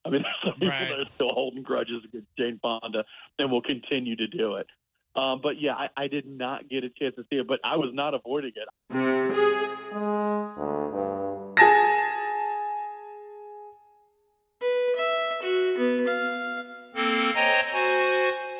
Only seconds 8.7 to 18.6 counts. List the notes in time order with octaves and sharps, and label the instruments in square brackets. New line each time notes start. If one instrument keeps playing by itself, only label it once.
[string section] C3
G#4
[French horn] G#3
D2
G2
[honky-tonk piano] G#4 G#5 A5 A#6
[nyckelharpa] B4
E5
F#4
B3
F5
[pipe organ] A#3 C4 A4
C5 C#5 D#5 G5 G#5 A#5
F#4 C5 G#5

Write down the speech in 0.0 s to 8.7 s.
I mean, there's some people that are still holding grudges against Jane Fonda and will continue to do it. Um, but yeah, I, I did not get a chance to see it, but I was not avoiding it.